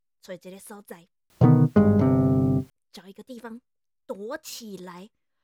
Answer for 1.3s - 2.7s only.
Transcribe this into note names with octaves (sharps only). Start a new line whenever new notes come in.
B2 D3 D#3 B3
G#1 G2 G#3
G1 C3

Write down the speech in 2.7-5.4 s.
找一个地方躲起来，